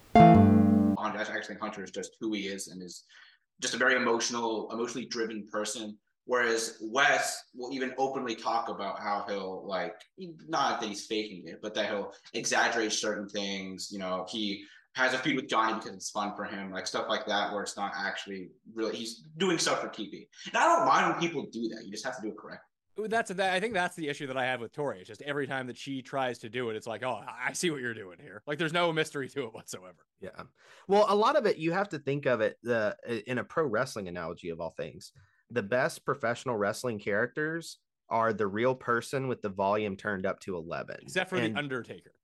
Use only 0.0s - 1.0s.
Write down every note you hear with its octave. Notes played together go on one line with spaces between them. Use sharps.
E3 A3 F5
G2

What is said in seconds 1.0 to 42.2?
I actually think Hunter is just who he is and is just a very emotional, emotionally driven person. Whereas Wes will even openly talk about how he'll like not that he's faking it, but that he'll exaggerate certain things. You know, he has a feud with Johnny because it's fun for him, like stuff like that, where it's not actually really he's doing stuff for TV. And I don't mind when people do that. You just have to do it correctly. That's that. I think that's the issue that I have with Tori. It's just every time that she tries to do it, it's like, oh, I see what you're doing here. Like, there's no mystery to it whatsoever. Yeah. Well, a lot of it you have to think of it the in a pro wrestling analogy of all things. The best professional wrestling characters are the real person with the volume turned up to 11. Except for And- the Undertaker.